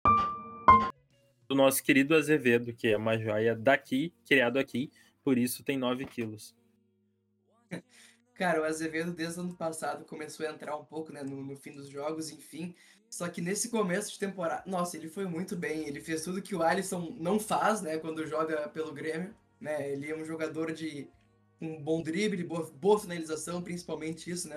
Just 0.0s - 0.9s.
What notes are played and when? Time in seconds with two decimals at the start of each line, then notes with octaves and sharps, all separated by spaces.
0.05 D6
0.68 C6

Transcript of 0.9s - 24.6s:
do nosso querido Azevedo, que é uma joia daqui, criado aqui, por isso tem 9 quilos? Cara, o Azevedo desde o ano passado começou a entrar um pouco, né, no, no, fim dos jogos, enfim. Só que nesse começo de temporada, nossa, ele foi muito bem. Ele fez tudo que o Alisson não faz, né, quando joga pelo Grêmio, né? Ele é um jogador de um bom drible, boa, boa finalização, principalmente isso, né?